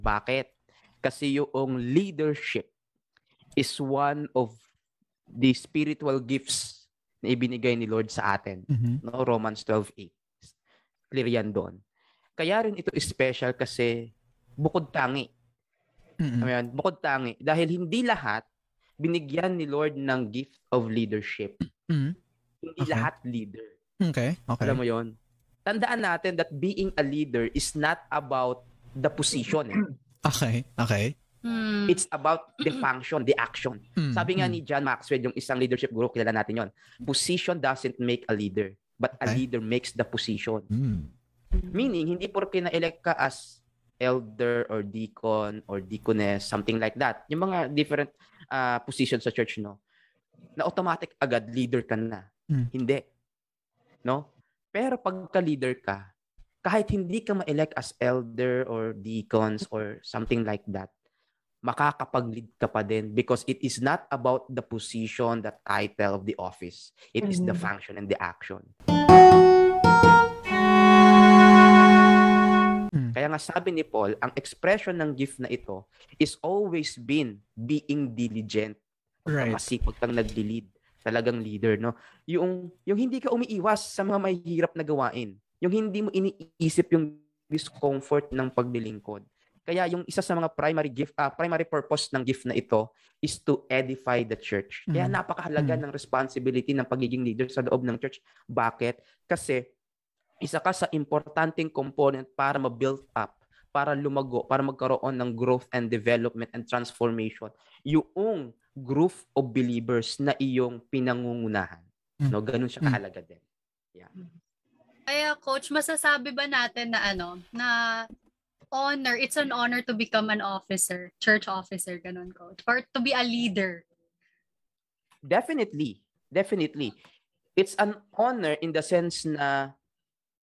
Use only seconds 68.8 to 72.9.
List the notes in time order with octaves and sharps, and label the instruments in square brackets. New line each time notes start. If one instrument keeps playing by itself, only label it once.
[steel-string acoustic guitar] D4
F#4
F#4
A#4
A#4
[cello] G#3 F#4